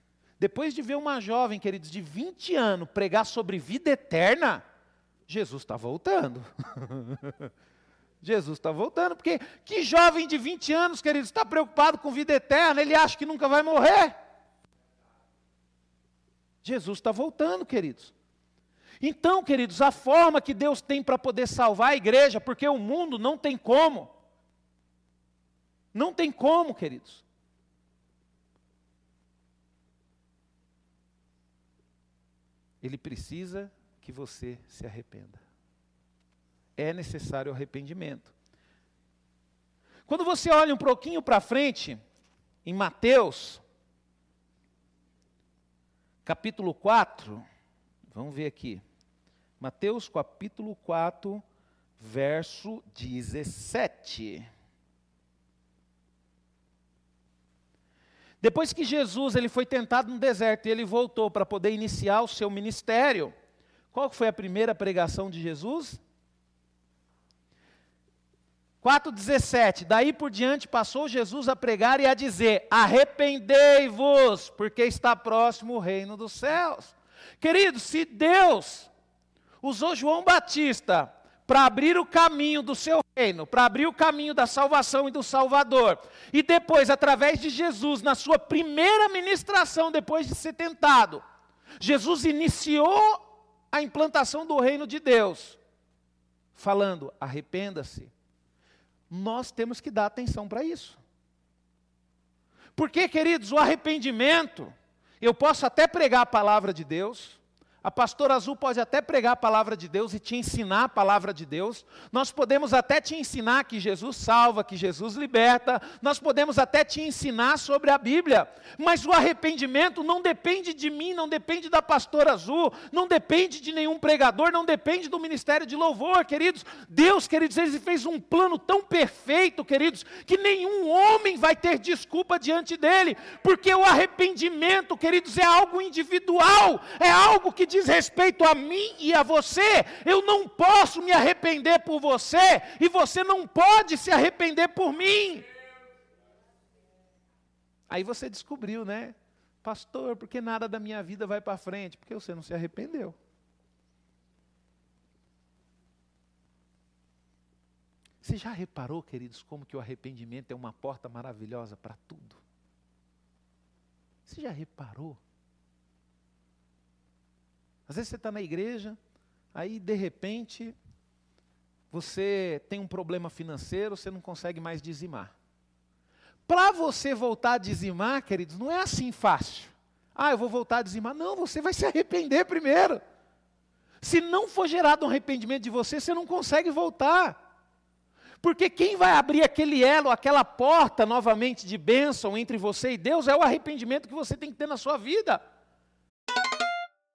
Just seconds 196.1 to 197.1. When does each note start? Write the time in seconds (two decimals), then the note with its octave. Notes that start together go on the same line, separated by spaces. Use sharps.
196.28 B4
196.36 F#5
196.44 C6
196.52 D#5
196.60 F5